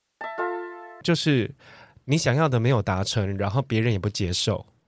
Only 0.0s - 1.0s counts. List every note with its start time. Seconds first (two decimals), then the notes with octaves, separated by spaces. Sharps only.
0.21 E5 A5
0.38 F4 A4 E5 A5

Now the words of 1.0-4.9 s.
就是你想要的没有达成，然后别人也不接受。